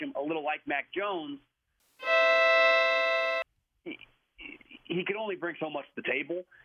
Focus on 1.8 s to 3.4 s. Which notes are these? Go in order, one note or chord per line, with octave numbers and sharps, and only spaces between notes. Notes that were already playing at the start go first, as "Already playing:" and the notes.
C5 E5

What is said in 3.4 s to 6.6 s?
he, he can only bring so much to the table.